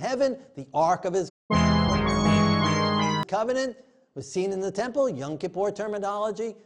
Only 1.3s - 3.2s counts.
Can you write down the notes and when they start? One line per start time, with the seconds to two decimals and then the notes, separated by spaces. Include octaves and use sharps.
1.50 E2 C3 E3 G#3 C6
1.87 G#1 F#2 D#3 G#3 C6
2.06 C#6
2.24 G2 E3 G#3 C#6
2.61 G2 D#3 G#3 C6
2.98 D#3 B5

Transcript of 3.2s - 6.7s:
covenant was seen in the temple, Yom Kippur terminology,